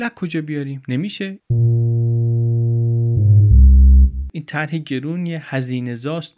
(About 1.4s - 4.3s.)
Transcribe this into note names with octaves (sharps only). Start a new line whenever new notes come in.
A#2
G#2
C2